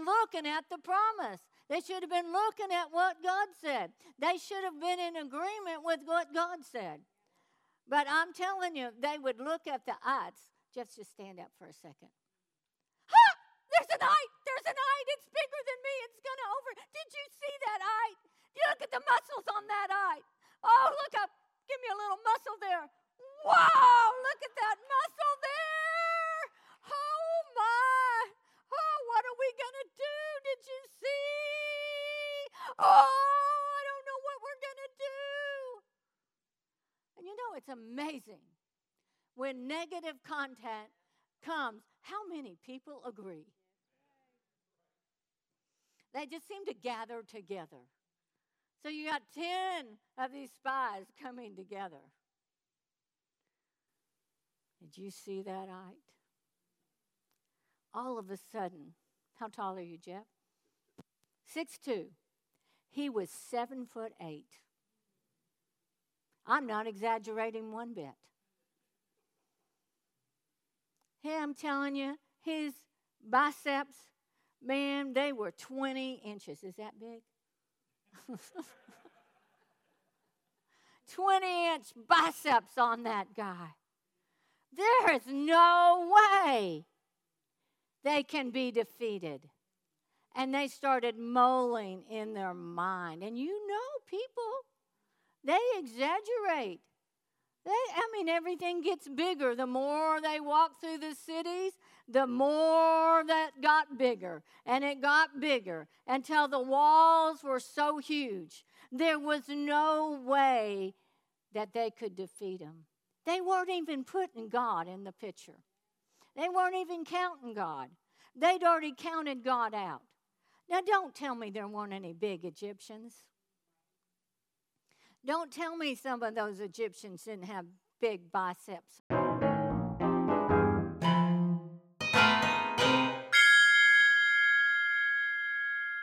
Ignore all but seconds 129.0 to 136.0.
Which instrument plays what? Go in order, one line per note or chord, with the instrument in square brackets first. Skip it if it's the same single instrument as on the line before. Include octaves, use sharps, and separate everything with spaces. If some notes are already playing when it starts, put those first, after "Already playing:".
[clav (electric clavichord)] B2 E3 C#4 D#4 E4 C5
A2 D#3 C#4
A#1
F3 C4 D#4 G4
G#3 D4 E4 B4 D#5
E2 G2 G#3 G#4 F5 G5
[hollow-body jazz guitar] E3 F3 B5
[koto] D#5
A3 B3 F4 G#4 A#4 B4
D#4
C3 D#4 G#4 A#4 B4 G5
[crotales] F6 G#6 C7 C#7 G7